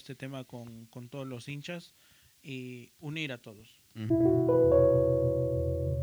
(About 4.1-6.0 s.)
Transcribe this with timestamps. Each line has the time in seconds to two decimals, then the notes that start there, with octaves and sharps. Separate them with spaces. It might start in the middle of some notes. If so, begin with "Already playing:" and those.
Already playing: B2 E4
4.20 E4
4.25 F#4
4.34 B2
4.49 B4
4.64 E2
4.72 C#5
4.94 B2
5.25 B2
5.55 E2
5.86 C#3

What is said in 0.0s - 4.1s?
este tema con, con todos los hinchas y unir a todos.